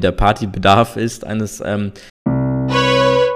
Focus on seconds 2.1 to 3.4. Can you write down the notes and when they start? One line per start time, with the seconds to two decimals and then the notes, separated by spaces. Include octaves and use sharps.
2.26 C2
2.71 B4 C#5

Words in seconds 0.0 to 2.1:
der Partybedarf ist eines ähm,